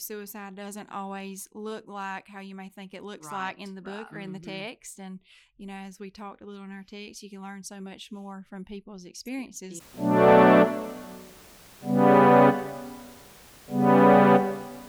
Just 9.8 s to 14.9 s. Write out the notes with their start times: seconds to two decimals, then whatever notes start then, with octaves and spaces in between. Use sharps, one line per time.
9.96 B2 F#3 A3 D4
11.83 C#3 G3 B3
13.70 C#3 G3 B3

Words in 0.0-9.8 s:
suicide doesn't always look like how you may think it looks like in the book right. or in the Mhm. text. And, you know, as we talked a little in our text, you can learn so much more from people's experiences